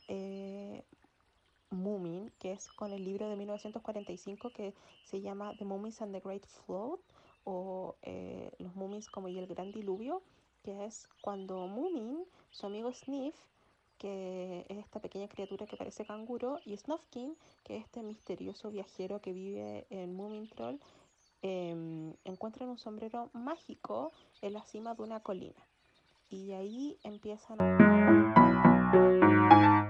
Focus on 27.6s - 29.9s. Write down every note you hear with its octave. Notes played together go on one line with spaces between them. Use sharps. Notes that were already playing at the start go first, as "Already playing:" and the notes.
Already playing: F#2
G#3
A2
B1 B5
B1
F#3
G#2
G#2 G#5
A5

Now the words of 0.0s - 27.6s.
eh, Moomin, que es con el libro de 1945 que se llama The Mummies and the Great Flood o eh, Los Mummies como y el Gran Diluvio, que es cuando Moomin, su amigo Sniff, que es esta pequeña criatura que parece canguro, y Snufkin, que es este misterioso viajero que vive en Moomin Troll, eh, encuentran un sombrero mágico en la cima de una colina. Y ahí empiezan